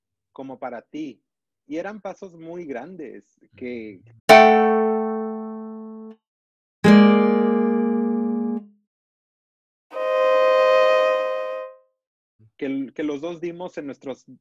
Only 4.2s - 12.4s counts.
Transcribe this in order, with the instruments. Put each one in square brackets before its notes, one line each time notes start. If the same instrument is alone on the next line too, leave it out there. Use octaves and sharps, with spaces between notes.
[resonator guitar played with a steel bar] A3 A4 F#5 G5
[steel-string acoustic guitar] G#3 A#3 D5
[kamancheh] C5 D#5